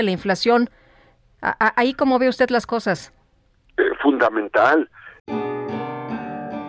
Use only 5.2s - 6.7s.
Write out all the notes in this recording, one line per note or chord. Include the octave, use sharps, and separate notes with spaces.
B2 B3 D4 G#4
C3 D#3 B3 D4
D#2 D3 G3
D3 G3 D4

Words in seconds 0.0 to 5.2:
la inflación. ahí cómo ve usted las cosas. Eh, fundamental.